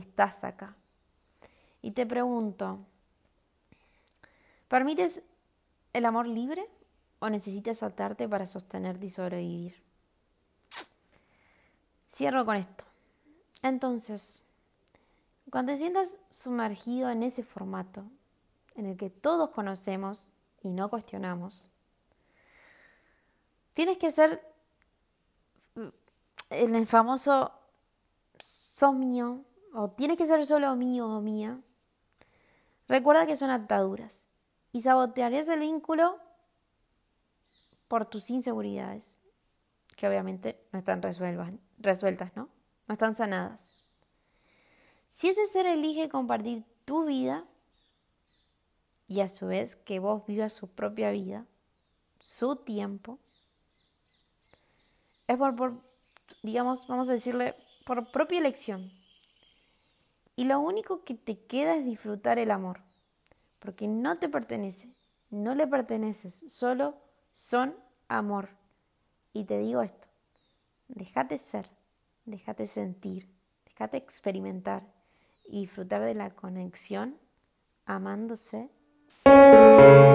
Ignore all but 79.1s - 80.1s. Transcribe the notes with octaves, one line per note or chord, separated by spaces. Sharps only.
C#4
A3
C#3